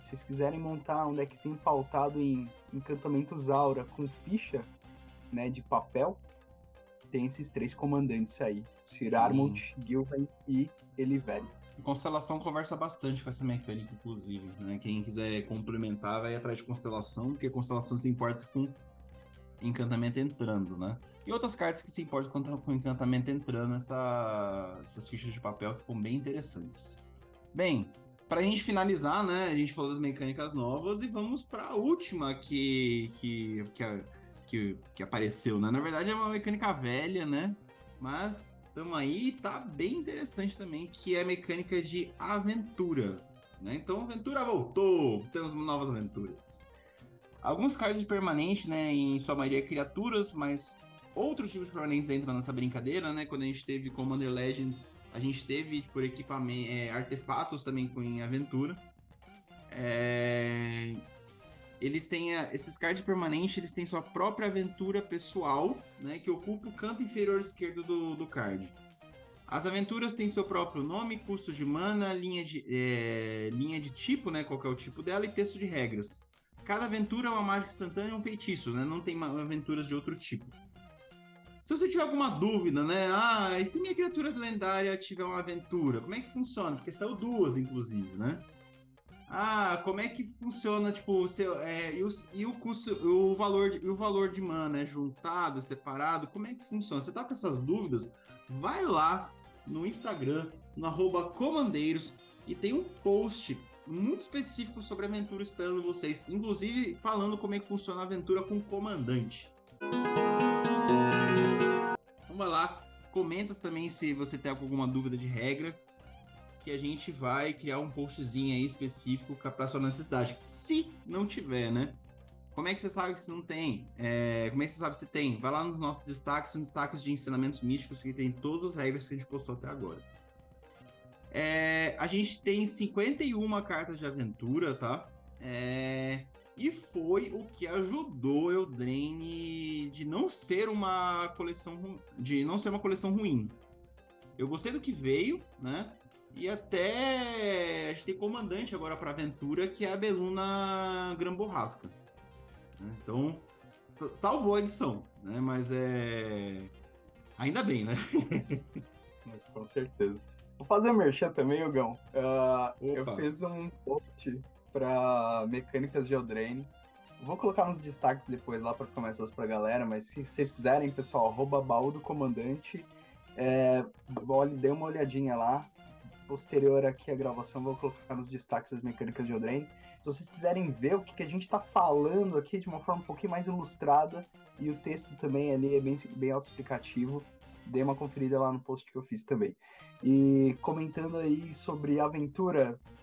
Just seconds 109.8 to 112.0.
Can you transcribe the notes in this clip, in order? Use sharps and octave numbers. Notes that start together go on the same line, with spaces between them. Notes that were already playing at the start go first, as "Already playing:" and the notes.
Already playing: G#3 C#4 F4 B4
B3
G#4
G#3 A#4
B3
A#3
B2
F#3 G#4
A#4
G#4
B3 A#4
G#4
A#3 F#4